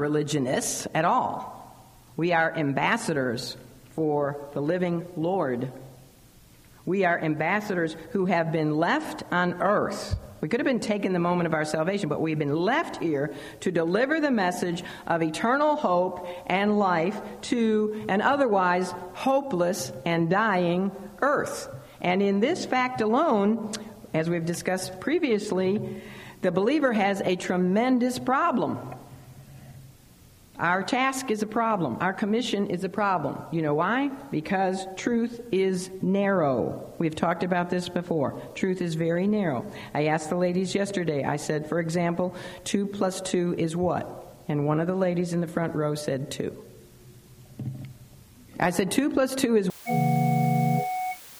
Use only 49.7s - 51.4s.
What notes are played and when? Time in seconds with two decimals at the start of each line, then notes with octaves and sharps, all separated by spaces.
49.87 C#3 E3 A#3 F#5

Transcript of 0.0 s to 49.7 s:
religionists at all. We are ambassadors for the living Lord. We are ambassadors who have been left on earth. We could have been taken the moment of our salvation, but we've been left here to deliver the message of eternal hope and life to an otherwise hopeless and dying earth. And in this fact alone, as we've discussed previously, the believer has a tremendous problem. Our task is a problem. Our commission is a problem. You know why? Because truth is narrow. We've talked about this before. Truth is very narrow. I asked the ladies yesterday, I said, for example, 2 plus 2 is what? And one of the ladies in the front row said 2. I said, 2 plus 2 is